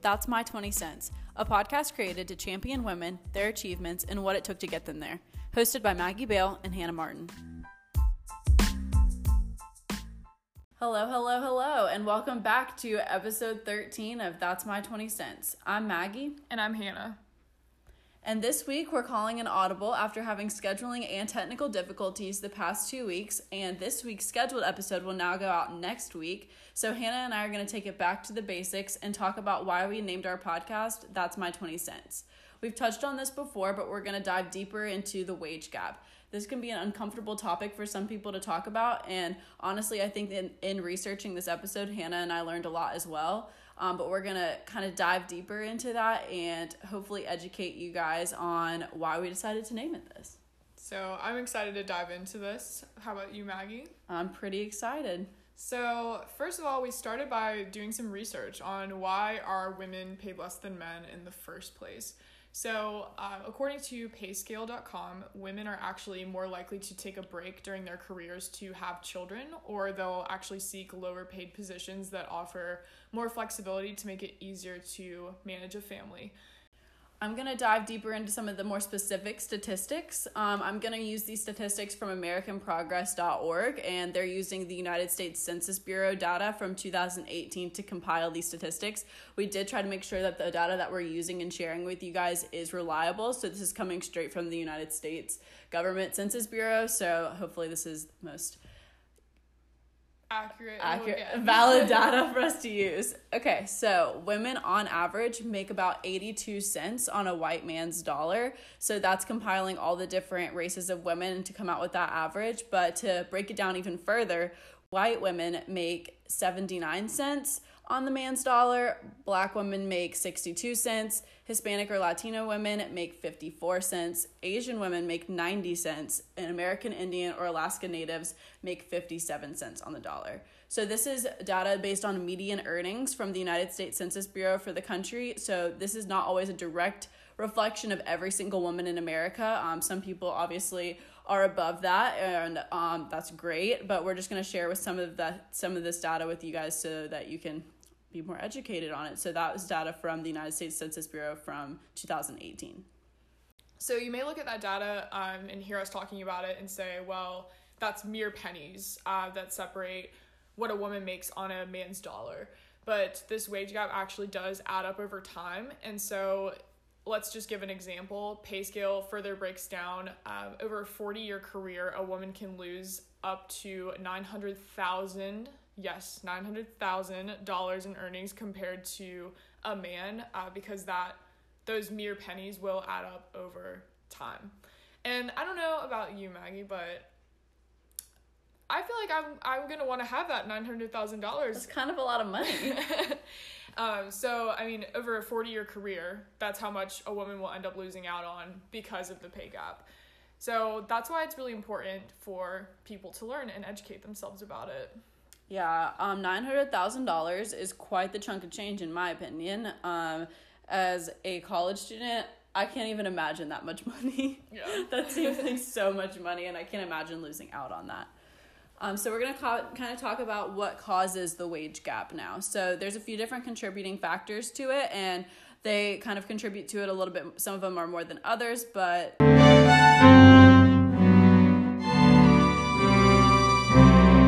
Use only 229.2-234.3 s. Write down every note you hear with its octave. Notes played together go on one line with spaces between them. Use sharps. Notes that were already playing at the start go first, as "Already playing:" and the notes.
Already playing: E2 D3 A3 C4
D5 F#5
F#5 A5
G1 F#2 F#3 C4
G2 F#3 B3
D2 D3 F#3 B3 A5 C6
B5 D6
C2 B2 G3 C4
C2 C3 F#3 C4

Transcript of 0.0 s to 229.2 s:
That's My 20 Cents, a podcast created to champion women, their achievements, and what it took to get them there. Hosted by Maggie Bale and Hannah Martin. Hello, hello, hello, and welcome back to episode 13 of That's My 20 Cents. I'm Maggie. And I'm Hannah. And this week we're calling an audible after having scheduling and technical difficulties the past two weeks. And this week's scheduled episode will now go out next week. So Hannah and I are going to take it back to the basics and talk about why we named our podcast That's My 20 Cents. We've touched on this before, but we're going to dive deeper into the wage gap. This can be an uncomfortable topic for some people to talk about. And honestly, I think in, in researching this episode, Hannah and I learned a lot as well. Um, but we're going to kind of dive deeper into that and hopefully educate you guys on why we decided to name it this. So I'm excited to dive into this. How about you, Maggie? I'm pretty excited. So, first of all, we started by doing some research on why are women paid less than men in the first place. So, uh, according to payscale.com, women are actually more likely to take a break during their careers to have children, or they'll actually seek lower paid positions that offer more flexibility to make it easier to manage a family. I'm going to dive deeper into some of the more specific statistics. Um, I'm going to use these statistics from AmericanProgress.org, and they're using the United States Census Bureau data from 2018 to compile these statistics. We did try to make sure that the data that we're using and sharing with you guys is reliable. So, this is coming straight from the United States Government Census Bureau. So, hopefully, this is the most accurate, accurate valid data for us to use. Okay, so women on average make about 82 cents on a white man's dollar. So that's compiling all the different races of women to come out with that average. But to break it down even further, white women make 79 cents on the man's dollar. Black women make 62 cents. Hispanic or Latino women make 54 cents. Asian women make 90 cents. And American Indian or Alaska Natives make 57 cents on the dollar. So, this is data based on median earnings from the United States Census Bureau for the country. So, this is not always a direct reflection of every single woman in America. Um, some people obviously are above that, and um, that's great. But we're just going to share with some of that some of this data with you guys so that you can be more educated on it. So that was data from the United States Census Bureau from 2018. So you may look at that data um, and hear us talking about it and say, well, that's mere pennies uh, that separate what a woman makes on a man's dollar. But this wage gap actually does add up over time. And so let's just give an example. Pay scale further breaks down um, over a 40 year career, a woman can lose up to 900,000 yes, $900,000 in earnings compared to a man uh, because that those mere pennies will add up over time. And I don't know about you, Maggie, but I feel like I'm I'm gonna want to have that nine hundred thousand dollars. It's kind of a lot of money. um, so I mean, over a forty year career, that's how much a woman will end up losing out on because of the pay gap. So that's why it's really important for people to learn and educate themselves about it. Yeah, um, nine hundred thousand dollars is quite the chunk of change, in my opinion. Um, as a college student, I can't even imagine that much money. Yeah, that seems like so much money, and I can't imagine losing out on that. Um, so we're gonna ca- kind of talk about what causes the wage gap now. So there's a few different contributing factors to it, and they kind of contribute to it a little bit. Some of them are more than others, but